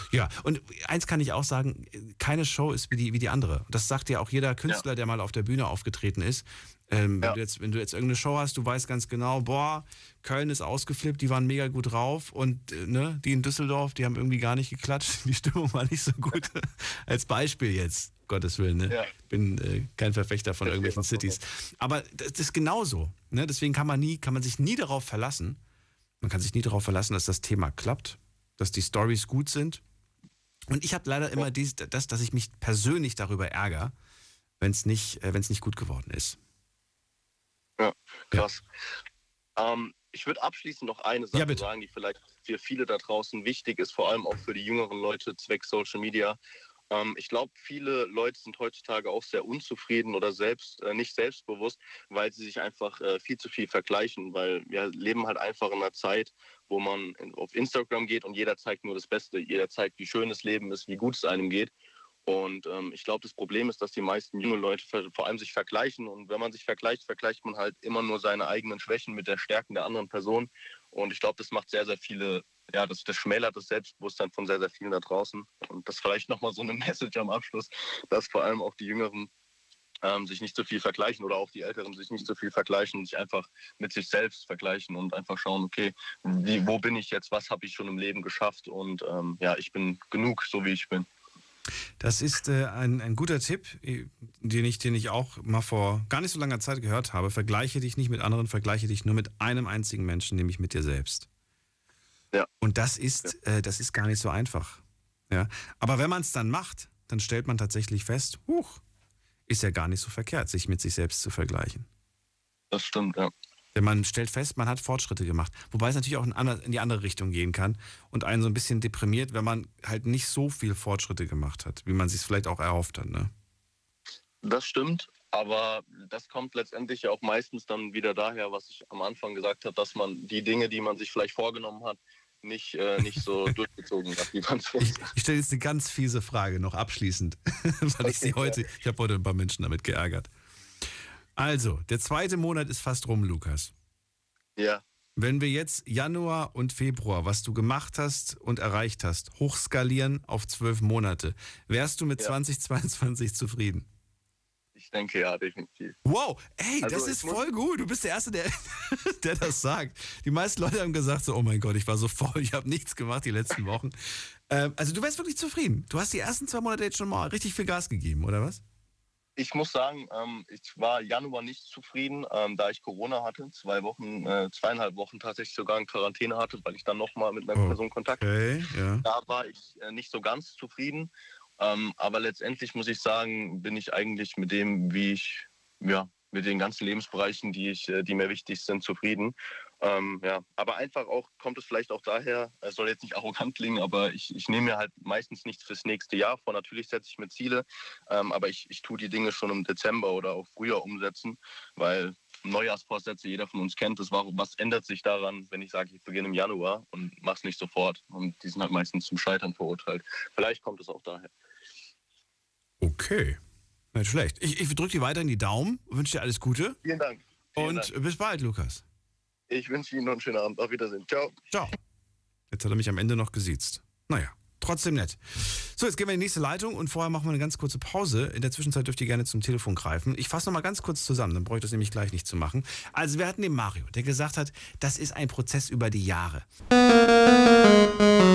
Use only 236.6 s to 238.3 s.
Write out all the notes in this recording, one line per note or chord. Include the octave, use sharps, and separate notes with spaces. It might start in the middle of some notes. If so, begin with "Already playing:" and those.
B3
A#3
A#3
B3
A#3
G#3
G#3
F#3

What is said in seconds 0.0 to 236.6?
Ja, und eins kann ich auch sagen, keine Show ist wie die, wie die andere. Das sagt ja auch jeder Künstler, ja. der mal auf der Bühne aufgetreten ist. Ähm, ja. wenn, du jetzt, wenn du jetzt irgendeine Show hast, du weißt ganz genau, boah, Köln ist ausgeflippt, die waren mega gut drauf und äh, ne, die in Düsseldorf, die haben irgendwie gar nicht geklatscht, die Stimmung war nicht so gut. Als Beispiel jetzt. Gottes Willen. Ne? Ja. Bin äh, kein Verfechter von irgendwelchen Cities. Aber das ist genauso. Ne? Deswegen kann man nie, kann man sich nie darauf verlassen. Man kann sich nie darauf verlassen, dass das Thema klappt, dass die Stories gut sind. Und ich habe leider immer dies, das, dass ich mich persönlich darüber ärgere, wenn es nicht, äh, nicht gut geworden ist. Ja, krass. Ja. Ähm, ich würde abschließend noch eine Sache ja, sagen, die vielleicht für viele da draußen wichtig ist, vor allem auch für die jüngeren Leute zwecks Social Media. Ähm, ich glaube, viele Leute sind heutzutage auch sehr unzufrieden oder selbst äh, nicht selbstbewusst, weil sie sich einfach äh, viel zu viel vergleichen, weil wir leben halt einfach in einer Zeit, wo man auf Instagram geht und jeder zeigt nur das Beste, jeder zeigt, wie schön das Leben ist, wie gut es einem geht. Und ähm, ich glaube, das Problem ist, dass die meisten junge Leute vor allem sich vergleichen. Und wenn man sich vergleicht, vergleicht man halt immer nur seine eigenen Schwächen mit der Stärken der anderen Person. Und ich glaube, das macht sehr, sehr viele ja, das, das schmälert das Selbstbewusstsein von sehr, sehr vielen da draußen. Und das vielleicht nochmal so eine Message am Abschluss, dass vor allem auch die Jüngeren ähm, sich nicht so viel vergleichen oder auch die Älteren sich nicht so viel vergleichen, sich einfach mit sich selbst vergleichen und einfach schauen, okay, wie, wo bin ich jetzt, was habe ich schon im Leben geschafft und ähm, ja, ich bin genug, so wie ich bin. Das ist äh, ein, ein guter Tipp, den ich, den ich auch mal vor gar nicht so langer Zeit gehört habe. Vergleiche dich nicht mit anderen, vergleiche dich nur mit einem einzigen Menschen, nämlich mit dir selbst. Ja. Und das ist, ja. äh, das ist gar nicht so einfach. Ja. Aber wenn man es dann macht, dann stellt man tatsächlich fest, huch, ist ja gar nicht so verkehrt, sich mit sich selbst zu vergleichen. Das stimmt, ja. Denn man stellt fest, man hat Fortschritte gemacht. Wobei es natürlich auch in die andere Richtung gehen kann und einen so ein bisschen deprimiert, wenn man halt nicht so viel Fortschritte gemacht hat, wie man sich vielleicht auch erhofft hat. Ne? Das stimmt. Aber das kommt letztendlich ja auch meistens dann wieder daher, was ich am Anfang gesagt habe, dass man die Dinge, die man sich vielleicht vorgenommen hat, nicht, äh, nicht so durchgezogen hat, wie man es Ich, ich stelle jetzt eine ganz fiese Frage noch abschließend, weil ich sie heute, ich habe heute ein paar Menschen damit geärgert. Also, der zweite Monat ist fast rum, Lukas. Ja. Wenn wir jetzt Januar und Februar, was du gemacht hast und erreicht hast, hochskalieren auf zwölf Monate, wärst du mit ja. 2022 zufrieden? Ich denke ja, definitiv. Wow, ey, also das ist voll gut. Du bist der Erste, der, der das sagt. Die meisten Leute haben gesagt so, oh mein Gott, ich war so voll, ich habe nichts gemacht die letzten Wochen. ähm, also du wärst wirklich zufrieden. Du hast die ersten zwei Monate jetzt schon mal richtig viel Gas gegeben, oder was? Ich muss sagen, ähm, ich war Januar nicht zufrieden, ähm, da ich Corona hatte, zwei Wochen, äh, zweieinhalb Wochen tatsächlich sogar in Quarantäne hatte, weil ich dann nochmal mit einer oh, Person Kontakt hatte. Ja. Da war ich äh, nicht so ganz zufrieden. Ähm, aber letztendlich muss ich sagen, bin ich eigentlich mit dem, wie ich, ja, mit den ganzen Lebensbereichen, die ich, äh, die mir wichtig sind, zufrieden. Ähm, ja, aber einfach auch kommt es vielleicht auch daher, es soll jetzt nicht arrogant klingen, aber ich, ich nehme mir halt meistens nichts fürs nächste Jahr vor. Natürlich setze ich mir Ziele, ähm, aber ich, ich tue die Dinge schon im Dezember oder auch früher umsetzen, weil Neujahrsvorsätze, jeder von uns kennt das. Warum, was ändert sich daran, wenn ich sage, ich beginne im Januar und mach's nicht sofort? Und die sind halt meistens zum Scheitern verurteilt. Vielleicht kommt es auch daher. Okay. Nicht schlecht. Ich, ich drücke dir weiterhin die Daumen, wünsche dir alles Gute. Vielen Dank. Vielen und Dank. bis bald, Lukas. Ich wünsche Ihnen noch einen schönen Abend. Auf Wiedersehen. Ciao. Ciao. Jetzt hat er mich am Ende noch gesiezt. Naja, trotzdem nett. So, jetzt gehen wir in die nächste Leitung und vorher machen wir eine ganz kurze Pause. In der Zwischenzeit dürft ihr gerne zum Telefon greifen. Ich fasse nochmal ganz kurz zusammen, dann brauche ich das nämlich gleich nicht zu machen. Also wir hatten den Mario, der gesagt hat, das ist ein Prozess über die Jahre.